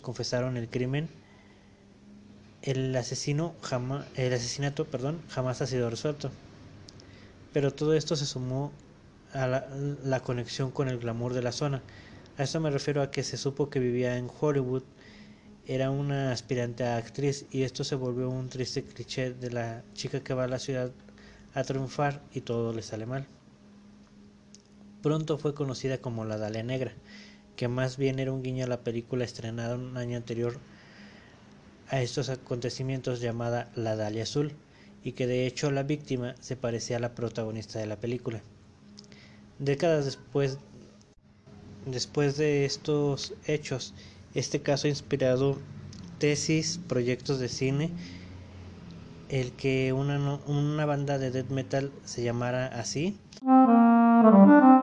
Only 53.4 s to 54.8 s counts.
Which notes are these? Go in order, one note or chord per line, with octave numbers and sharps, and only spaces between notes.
C4
A#3
A3
G3
D4
C4